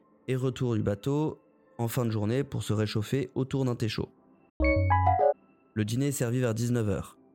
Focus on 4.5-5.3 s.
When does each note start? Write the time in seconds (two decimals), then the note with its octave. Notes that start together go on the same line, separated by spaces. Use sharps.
4.60 C2 D#4 C#5 C#7
4.76 F#2
4.90 G#5 B5
5.06 F5 F#5
5.19 G#4 C#5 D5 F#5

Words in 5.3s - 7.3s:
Le dîner est servi vers 19h,